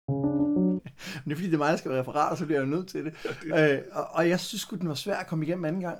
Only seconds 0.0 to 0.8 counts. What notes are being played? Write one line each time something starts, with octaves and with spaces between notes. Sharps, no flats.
C#3
D4
D4
F#3